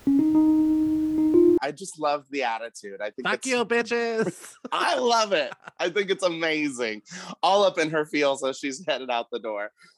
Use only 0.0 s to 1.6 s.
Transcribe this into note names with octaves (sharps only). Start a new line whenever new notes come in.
C#4
D#4
D#4
D#4
F4